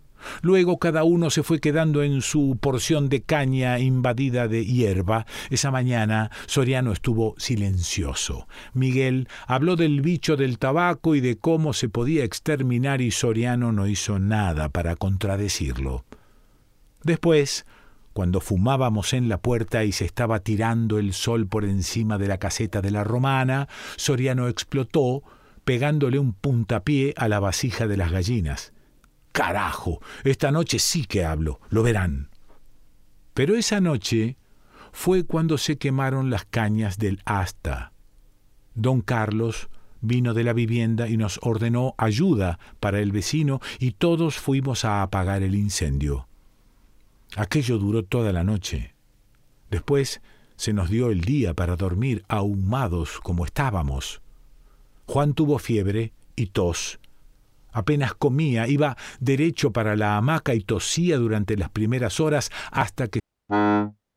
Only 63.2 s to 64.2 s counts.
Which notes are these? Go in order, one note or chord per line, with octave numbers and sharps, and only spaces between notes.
G#2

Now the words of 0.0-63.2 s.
Luego cada uno se fue quedando en su porción de caña invadida de hierba. Esa mañana Soriano estuvo silencioso. Miguel habló del bicho del tabaco y de cómo se podía exterminar y Soriano no hizo nada para contradecirlo. Después, cuando fumábamos en la puerta y se estaba tirando el sol por encima de la caseta de la romana, Soriano explotó, pegándole un puntapié a la vasija de las gallinas. Carajo, esta noche sí que hablo, lo verán. Pero esa noche fue cuando se quemaron las cañas del asta. Don Carlos vino de la vivienda y nos ordenó ayuda para el vecino y todos fuimos a apagar el incendio. Aquello duró toda la noche. Después se nos dio el día para dormir ahumados como estábamos. Juan tuvo fiebre y tos Apenas comía, iba derecho para la hamaca y tosía durante las primeras horas hasta que